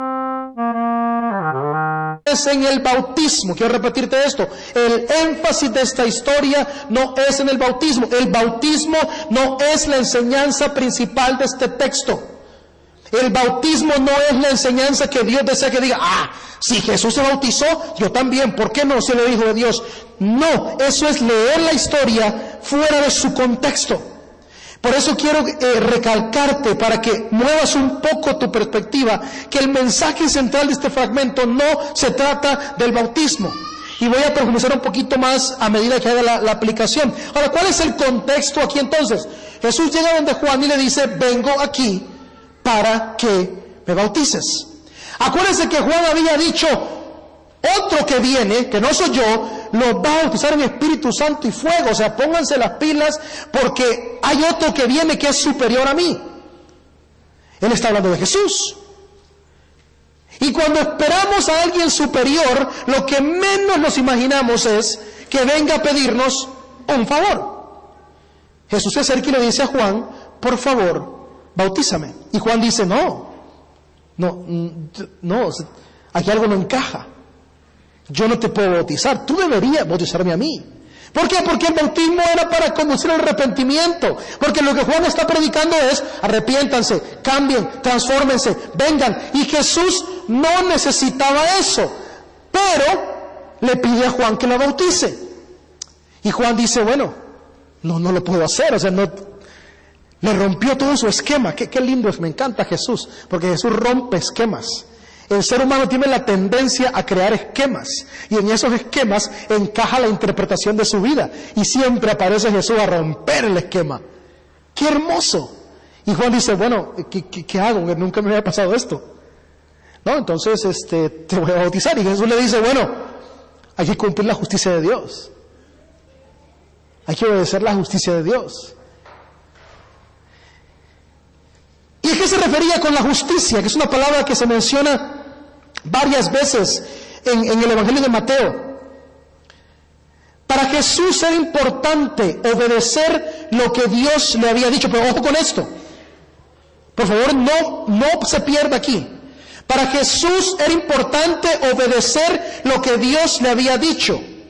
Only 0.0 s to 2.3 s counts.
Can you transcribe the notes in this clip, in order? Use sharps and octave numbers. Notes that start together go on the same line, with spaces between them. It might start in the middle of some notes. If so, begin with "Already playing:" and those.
Already playing: C4
A#3
A#3
A#3
G3
D#3
C3
D3
D#3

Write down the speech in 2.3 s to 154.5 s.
es en el bautismo. Quiero repetirte esto. El énfasis de esta historia no es en el bautismo. El bautismo no es la enseñanza principal de este texto. El bautismo no es la enseñanza que Dios desea que diga, ah, si Jesús se bautizó, yo también, ¿por qué no? Si le dijo de Dios. No, eso es leer la historia fuera de su contexto. Por eso quiero eh, recalcarte para que muevas un poco tu perspectiva, que el mensaje central de este fragmento no se trata del bautismo. Y voy a profundizar un poquito más a medida que haga la, la aplicación. Ahora, ¿cuál es el contexto aquí entonces? Jesús llega donde Juan y le dice, vengo aquí para que me bautices. Acuérdense que Juan había dicho, otro que viene, que no soy yo, los va a bautizar en Espíritu Santo y fuego. O sea, pónganse las pilas porque hay otro que viene que es superior a mí. Él está hablando de Jesús. Y cuando esperamos a alguien superior, lo que menos nos imaginamos es que venga a pedirnos un favor. Jesús se acerca y le dice a Juan, por favor, bautízame. Y Juan dice, no, no, no, aquí algo no encaja. Yo no te puedo bautizar, tú deberías bautizarme a mí. ¿Por qué? Porque el bautismo era para conducir al arrepentimiento. Porque lo que Juan está predicando es arrepiéntanse, cambien, transfórmense, vengan. Y Jesús no necesitaba eso. Pero le pide a Juan que lo bautice. Y Juan dice, bueno, no, no lo puedo hacer. O sea, no, le rompió todo su esquema. Qué, lindo es, me encanta Jesús. Porque Jesús rompe esquemas. El ser humano tiene la tendencia a crear esquemas y en esos esquemas encaja la interpretación de su vida y siempre aparece Jesús a romper el esquema. ¡Qué hermoso! Y Juan dice, bueno, ¿qué, hago? Nunca me había pasado esto. No, entonces este, te voy a bautizar. Y Jesús le dice, bueno, hay que cumplir la justicia de Dios. Hay que obedecer la justicia de Dios. ¿Y a qué se refería con la justicia? Que es una palabra que se menciona varias veces en, en el Evangelio de Mateo. Para Jesús era importante obedecer lo que Dios le había dicho, pero ojo con esto. Por favor, no, no se pierda aquí. Para Jesús era importante obedecer lo que Dios le había dicho.